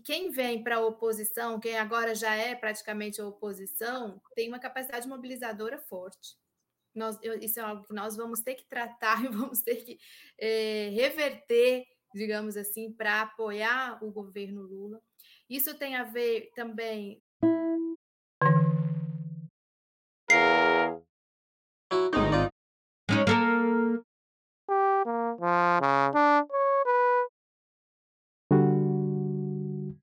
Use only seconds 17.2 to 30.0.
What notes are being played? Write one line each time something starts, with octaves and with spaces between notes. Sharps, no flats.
E4
D3 E3
E2 G#4 A#4 F5 C7
F#3 E4 F#4
G#1 A2 G#3 D#4
F4 D5
G#3 C#4 D#4
A#3 A4 A#4
G4
A#3
F3
C#3
D4
C#5
B4
D3 G3 F#4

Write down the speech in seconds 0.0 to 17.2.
quem vem para a oposição, quem agora já é praticamente a oposição, tem uma capacidade mobilizadora forte. Nós, eu, isso é algo que nós vamos ter que tratar e vamos ter que é, reverter, digamos assim, para apoiar o governo Lula. Isso tem a ver também